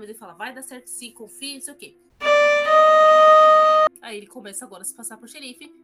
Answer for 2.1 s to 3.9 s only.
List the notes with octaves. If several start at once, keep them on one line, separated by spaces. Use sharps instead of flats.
D5
D#5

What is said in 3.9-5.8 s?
Aí ele começa agora a se passar por xerife.